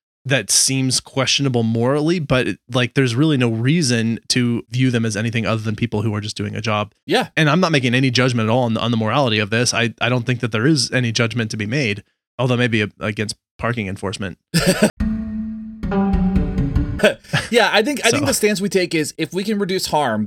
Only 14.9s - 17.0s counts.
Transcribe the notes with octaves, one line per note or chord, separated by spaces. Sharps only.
A3
F#3
G3
F#3
D3
C#3
D3